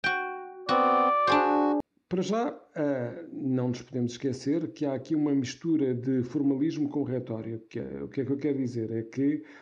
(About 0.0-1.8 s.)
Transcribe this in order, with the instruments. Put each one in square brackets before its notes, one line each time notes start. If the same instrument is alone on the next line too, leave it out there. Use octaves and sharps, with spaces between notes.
[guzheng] F#4 G5
[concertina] B3 C4 [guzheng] F#4 [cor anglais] D5
[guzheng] D4 G#4 C5 [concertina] F#4